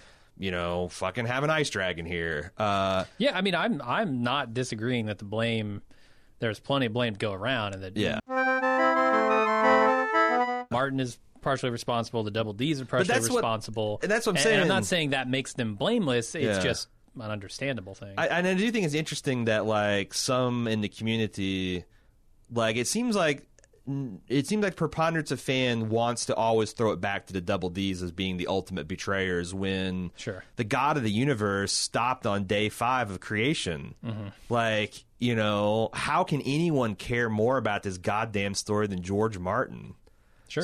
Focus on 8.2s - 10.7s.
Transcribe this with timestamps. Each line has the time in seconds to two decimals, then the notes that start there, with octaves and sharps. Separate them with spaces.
8.29 C4
8.36 G5
8.46 C4
8.61 C4 A5
8.78 E4 B5
8.96 C4 C6
9.12 A3 C6
9.30 A4 D#6
9.46 A3 C6
9.63 C4 B5
9.81 A4
9.88 A5
9.96 A4
10.13 E4 B5
10.30 B3
10.40 B5
10.47 B3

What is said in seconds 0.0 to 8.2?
you know, fucking have an ice dragon here. Uh, Yeah, I mean, I'm I'm not disagreeing that the blame there's plenty of blame to go around, and that Yeah.